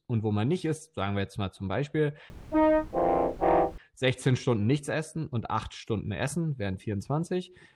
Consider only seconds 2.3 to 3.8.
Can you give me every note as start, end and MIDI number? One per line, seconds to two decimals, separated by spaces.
2.53 2.78 63
2.93 3.26 34
2.93 3.26 41
2.93 3.26 46
2.93 3.26 52
2.93 3.26 60
3.40 3.63 52
3.40 3.63 54
3.40 3.63 63
3.40 3.63 65
3.40 3.63 67